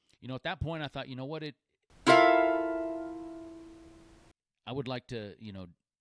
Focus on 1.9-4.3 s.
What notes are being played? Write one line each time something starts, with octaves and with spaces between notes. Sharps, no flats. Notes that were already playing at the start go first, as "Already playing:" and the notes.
E4 F4 A4 A#4 E5 F5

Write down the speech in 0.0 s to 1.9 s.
you know, at that point, I thought, you know what, it